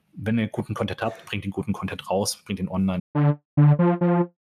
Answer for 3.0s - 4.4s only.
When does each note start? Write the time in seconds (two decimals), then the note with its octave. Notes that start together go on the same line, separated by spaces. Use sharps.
3.15 D3
3.57 D3
3.79 F3
4.01 F3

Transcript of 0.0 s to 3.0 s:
Wenn ihr guten Content habt, bringt den guten Content raus, bringt den online,